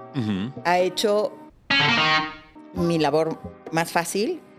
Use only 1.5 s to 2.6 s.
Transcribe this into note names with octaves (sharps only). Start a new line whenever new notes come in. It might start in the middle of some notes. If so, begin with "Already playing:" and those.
C#4
D3
A#3
D#3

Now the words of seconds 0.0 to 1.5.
Ujú. ha hecho